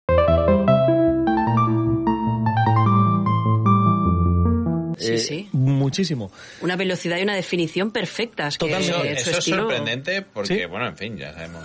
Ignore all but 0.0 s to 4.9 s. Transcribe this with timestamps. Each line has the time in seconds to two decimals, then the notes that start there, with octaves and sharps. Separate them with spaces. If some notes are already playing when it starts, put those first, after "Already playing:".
0.09 E2 C5
0.18 D5
0.28 E2 E5
0.38 D5
0.48 G3 C5
0.68 C3 E5
0.88 E4
1.08 C2
1.27 A3 G5
1.37 A5
1.47 A#2 A#5
1.57 D6
1.67 E4
1.87 C2
2.07 A3 A#5
2.27 A#2
2.46 A2 A5
2.57 G5
2.66 A2 A#5
2.76 C6
2.86 G3 D6
3.06 E3
3.26 A2 C6
3.46 A2
3.65 G3 D6
3.86 E3
4.05 F2
4.26 F2
4.45 A#3
4.66 E3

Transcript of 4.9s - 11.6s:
Sí, Eh, sí. Muchísimo. Una velocidad y una definición perfectas. Que Totalmente. Eso, su eso es estilo sorprendente porque, Sí. bueno, en fin, ya sabemos.